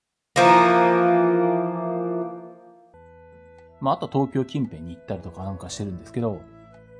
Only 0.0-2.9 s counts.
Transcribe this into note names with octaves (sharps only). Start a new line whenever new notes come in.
E3 F3 A#3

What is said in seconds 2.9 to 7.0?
まあ、あと東京近辺に行ったりとかなんかしてるんですけど、